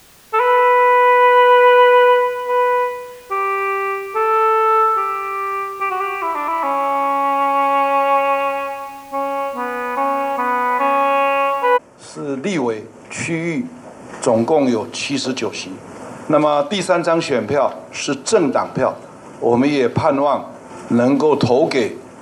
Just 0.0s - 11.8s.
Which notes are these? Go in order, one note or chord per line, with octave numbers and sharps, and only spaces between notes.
A4
B4
B4
G4
A4
G4
G4
F#4
G4
E4
D4
E4
C#4
C#4
B3
C#4
B3
C#4
B4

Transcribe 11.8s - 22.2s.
是立委区域，总共有七十九席。那么第三张选票是政党票，我们也盼望能够投给